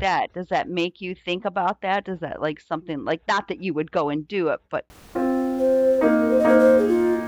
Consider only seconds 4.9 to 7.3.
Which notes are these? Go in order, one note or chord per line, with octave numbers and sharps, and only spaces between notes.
C4 F4
C5
A#3 D#4 A#4
C5
D#5
A#3 D#4 C5
C5
G#4
F4